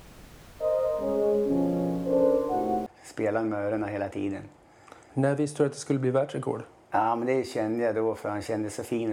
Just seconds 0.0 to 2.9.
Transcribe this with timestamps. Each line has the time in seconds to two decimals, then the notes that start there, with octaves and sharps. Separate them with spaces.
0.61 A#4 C5 D#5
1.00 G#3 C#4
1.46 B2 D3 F3 C#4
2.07 D4 A4 A#4 C5
2.50 A2 C3 A3 D#4 F#4 F#5